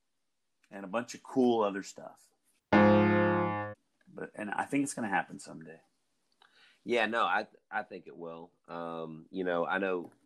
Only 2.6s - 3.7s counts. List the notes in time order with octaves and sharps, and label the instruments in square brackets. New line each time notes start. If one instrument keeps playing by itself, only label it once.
[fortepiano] G#2 [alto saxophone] F3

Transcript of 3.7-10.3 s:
but and I think it's going to happen someday. Yeah, no, I I think it will. Um, you know, I know